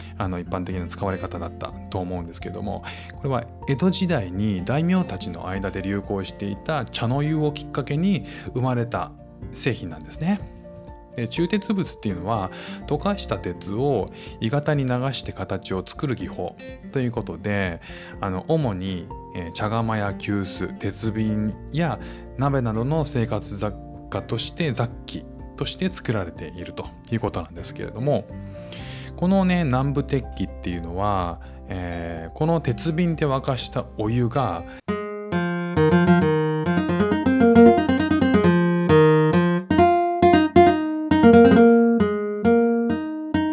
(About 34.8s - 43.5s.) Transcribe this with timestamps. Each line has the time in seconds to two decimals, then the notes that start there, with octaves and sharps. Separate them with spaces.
34.88 G#3
35.32 F3
35.77 D#3
35.91 F3
36.07 F3
36.21 D#3
36.66 F3
36.77 D#4
36.89 F3
37.00 G#3
37.11 D#4
37.26 C4
37.40 A#3
37.55 A#3
37.66 F4
37.77 D#4
37.89 C4
37.99 D#4
38.11 D#4
38.21 C4
38.34 G#3
38.44 F3
38.89 D#3
39.33 F3
39.70 D#4
39.78 F4
40.22 F4
40.33 D#4
40.56 F4
40.66 D#4
41.11 D#4
41.23 A#3
41.33 A#3
41.45 C4
41.51 G#3
41.56 A#3
42.00 G#3
42.45 A#3
42.90 D#4
43.34 D#4